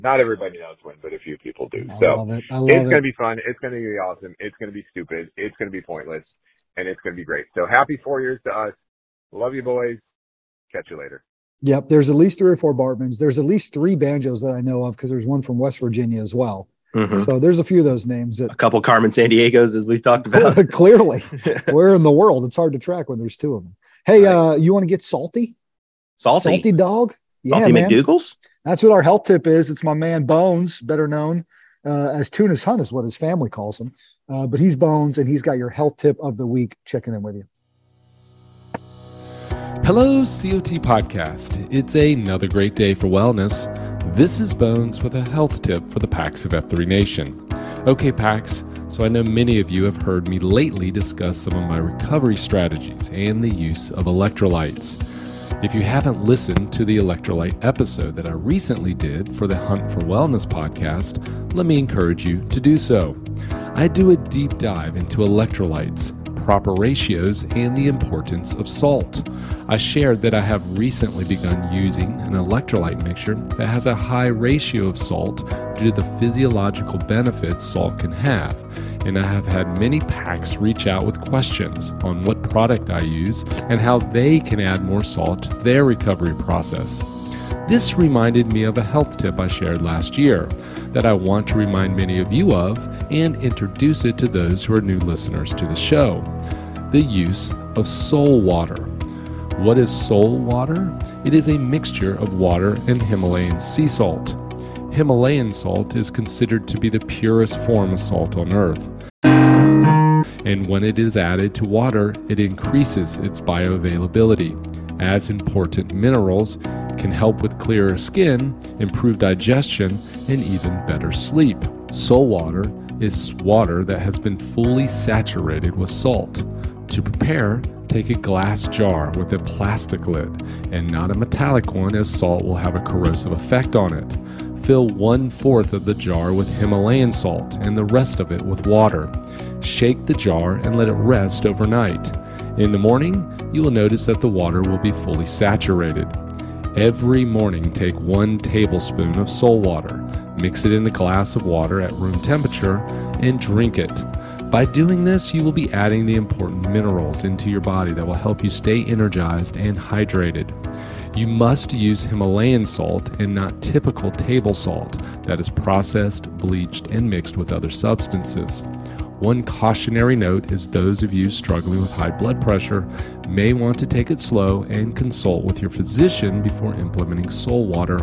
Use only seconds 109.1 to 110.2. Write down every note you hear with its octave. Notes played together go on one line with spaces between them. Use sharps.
C3 D#4
C#2
D#3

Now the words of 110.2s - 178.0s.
and when it is added to water, it increases its bioavailability, adds important minerals, can help with clearer skin, improve digestion, and even better sleep. Sole water is water that has been fully saturated with salt. To prepare, take a glass jar with a plastic lid and not a metallic one, as salt will have a corrosive effect on it. Fill one fourth of the jar with Himalayan salt and the rest of it with water. Shake the jar and let it rest overnight. In the morning, you will notice that the water will be fully saturated. Every morning, take one tablespoon of sole water, mix it in a glass of water at room temperature, and drink it. By doing this, you will be adding the important minerals into your body that will help you stay energized and hydrated. You must use Himalayan salt and not typical table salt that is processed, bleached, and mixed with other substances. One cautionary note is those of you struggling with high blood pressure may want to take it slow and consult with your physician before implementing sole water